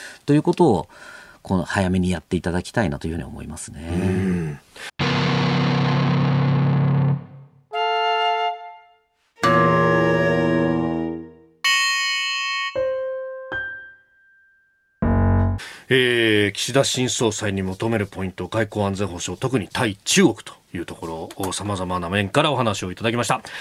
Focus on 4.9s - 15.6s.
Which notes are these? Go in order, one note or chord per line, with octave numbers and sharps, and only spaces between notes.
C#3 F3 B3 A#4
A4 F5
E2 A#2 E3 A#4 C#5
C#6 A#6 C#7 E7 F#7 G7
C5
G6
F#1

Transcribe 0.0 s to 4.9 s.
ということを、この早めにやっていただきたいなというふうに思いますね。